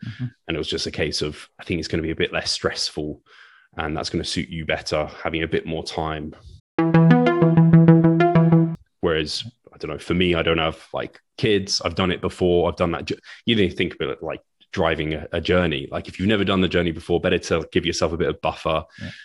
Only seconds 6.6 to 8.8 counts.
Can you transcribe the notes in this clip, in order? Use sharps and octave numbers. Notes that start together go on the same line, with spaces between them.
E3
E3
B3
F4
E3
E3
E3
E3
E3
F4
E3
E3